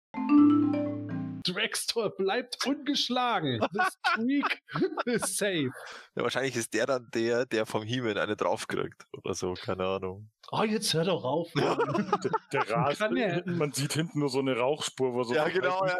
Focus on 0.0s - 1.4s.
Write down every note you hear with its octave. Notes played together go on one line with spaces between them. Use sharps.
A3 C4
D4
A2 E4
E4
G3 C4
D5
A2
E3 G3 C4